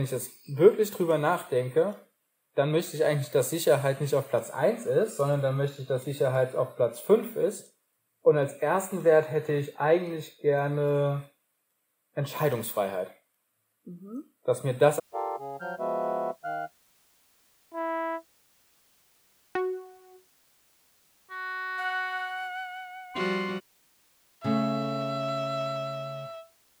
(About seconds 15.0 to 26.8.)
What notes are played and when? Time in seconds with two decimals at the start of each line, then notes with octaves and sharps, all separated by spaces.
15.14 F4 G4 A4 A#4 D5 F5
15.39 C#3 G#4
15.60 F3 F#3 F6 G6
15.79 F3 G#3 B3 F#4 B4 E5
16.44 D#3 F5 F6 F#6
17.74 E4
19.55 F#4
21.31 F#4
21.78 F#5
23.15 F3 G3 F#4 C6
24.44 C#3 A3 E5